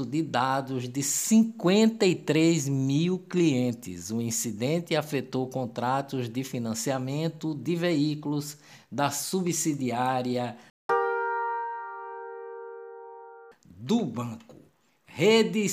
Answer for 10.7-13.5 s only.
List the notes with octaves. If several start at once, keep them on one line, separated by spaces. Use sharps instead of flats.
G4 A#4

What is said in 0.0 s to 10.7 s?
de dados de 53 mil clientes. O incidente afetou contratos de financiamento de veículos da subsidiária